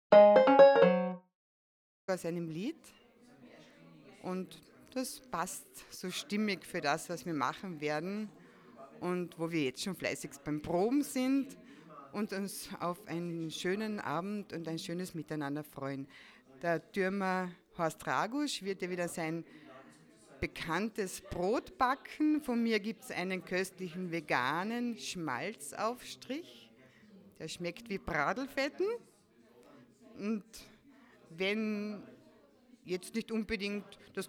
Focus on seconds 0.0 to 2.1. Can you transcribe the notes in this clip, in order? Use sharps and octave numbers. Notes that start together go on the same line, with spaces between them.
G#3 D#5
C5
C#4
C#5
A#4
F#3 C5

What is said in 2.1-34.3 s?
aus einem Lied und das passt so stimmig für das, was wir machen werden und wo wir jetzt schon fleißig beim Proben sind und uns auf einen schönen Abend und ein schönes Miteinander freuen. Der Türmer Horst Ragusch wird ja wieder sein bekanntes Brot backen. Von mir gibt es einen köstlichen veganen Schmalzaufstrich. Der schmeckt wie Bradelfetten. Und wenn jetzt nicht unbedingt das